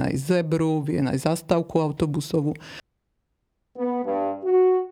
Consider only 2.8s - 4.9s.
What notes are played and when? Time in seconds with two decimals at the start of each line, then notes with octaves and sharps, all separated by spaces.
3.76 B3
4.05 G2
4.43 F#4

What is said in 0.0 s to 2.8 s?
nájsť zebru, vie nájsť zastávku autobusovú.